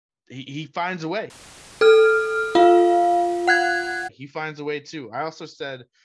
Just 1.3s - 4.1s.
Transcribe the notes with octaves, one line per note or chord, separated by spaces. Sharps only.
A4 F6
F4 F5
F#5 F#6 G#6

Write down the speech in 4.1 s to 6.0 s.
He finds a way too. I also said